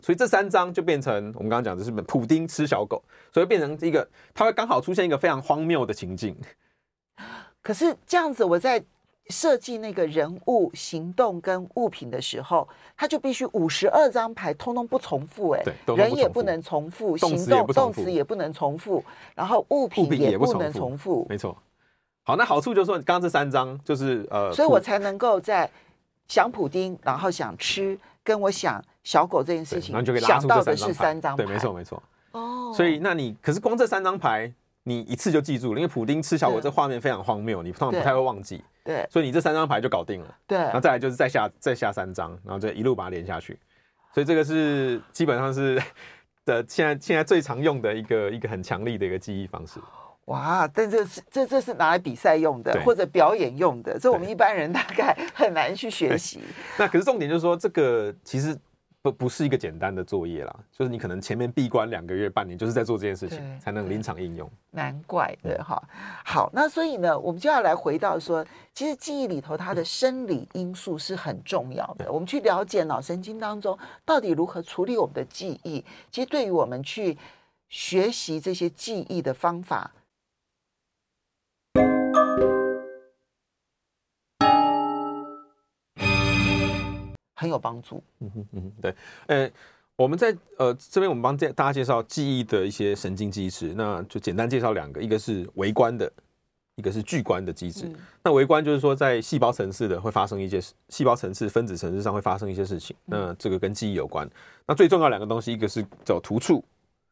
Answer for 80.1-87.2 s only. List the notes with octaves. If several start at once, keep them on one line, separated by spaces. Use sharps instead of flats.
C4 D#4 G#4 C5 D#5 F#5
D#5 D6 D#6
G4 C5
C#4 D4 G#4 D#5 G5 G#5 E6
A#1 G2 G3 D4 D#6